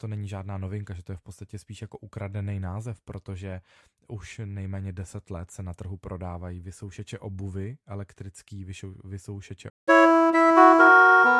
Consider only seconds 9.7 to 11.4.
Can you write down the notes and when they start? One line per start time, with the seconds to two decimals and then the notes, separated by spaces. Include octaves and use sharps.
9.88 E4 C#5
10.34 E4 E5
10.56 F#4
10.79 F#4 A#4
11.24 B3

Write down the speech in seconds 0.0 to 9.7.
to není žádná novinka, že to je v podstatě spíš jako ukradený název, protože už nejméně 10 let se na trhu prodávají vysoušeče obuvy, elektrický vysoušeče